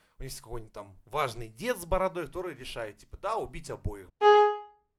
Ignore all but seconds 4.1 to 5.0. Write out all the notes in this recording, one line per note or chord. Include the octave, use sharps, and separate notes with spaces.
G#4